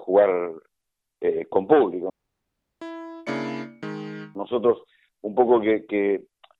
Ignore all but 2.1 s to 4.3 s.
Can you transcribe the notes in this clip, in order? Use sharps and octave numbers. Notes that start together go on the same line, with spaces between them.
E4
C#3 A#3 D4 E4 D5 C#7
D#3 G#3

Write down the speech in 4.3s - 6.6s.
Nosotros un poco que, que,